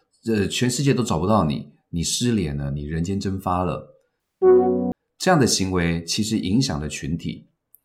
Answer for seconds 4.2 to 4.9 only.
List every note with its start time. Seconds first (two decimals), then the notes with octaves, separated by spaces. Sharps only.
4.42 F#2 F#3 B3 F#4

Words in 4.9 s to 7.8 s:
这样的行为其实影响了群体，